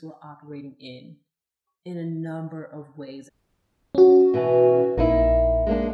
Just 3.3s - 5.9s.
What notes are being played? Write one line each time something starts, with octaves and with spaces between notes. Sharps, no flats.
C#4 F#4
B2 E3
A#1 A#3 D#4 E4
G#3 A#3 D4